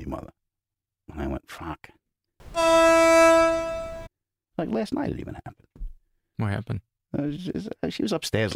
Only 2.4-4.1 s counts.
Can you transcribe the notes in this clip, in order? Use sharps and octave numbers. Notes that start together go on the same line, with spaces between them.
E4